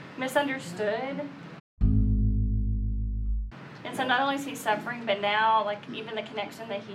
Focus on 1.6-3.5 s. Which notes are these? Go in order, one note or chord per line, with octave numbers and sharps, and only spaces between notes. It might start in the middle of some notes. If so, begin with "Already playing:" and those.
G#1 A2